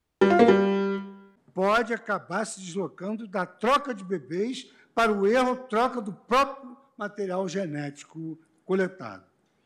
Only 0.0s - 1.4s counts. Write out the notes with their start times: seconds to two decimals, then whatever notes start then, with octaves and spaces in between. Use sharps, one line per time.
0.21 G3
0.30 F4
0.39 A#3
0.48 G3